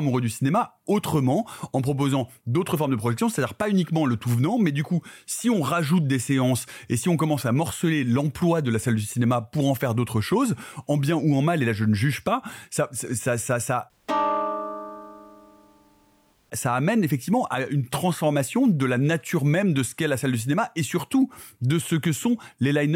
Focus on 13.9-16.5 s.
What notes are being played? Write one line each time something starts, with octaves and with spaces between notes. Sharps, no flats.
G#3 D4 D#4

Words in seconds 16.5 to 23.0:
ça amène effectivement à une transformation de la nature même de ce qu'est la salle du cinéma et surtout de ce que sont les